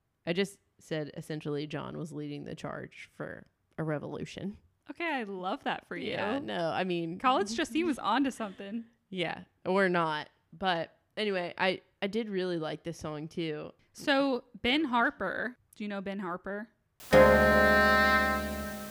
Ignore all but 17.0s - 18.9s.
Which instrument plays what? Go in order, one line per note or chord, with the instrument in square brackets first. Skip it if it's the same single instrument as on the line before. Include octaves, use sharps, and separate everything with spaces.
[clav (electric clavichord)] D2 D4 F5 [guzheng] G#3 [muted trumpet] C4 [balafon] C5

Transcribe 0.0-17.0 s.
I just said essentially John was leading the charge for a revolution. okay, I love that for you. Yeah, no, I mean College Justine was onto something. Yeah, or not. But anyway, I I did really like this song too. So Ben Harper, do you know Ben Harper?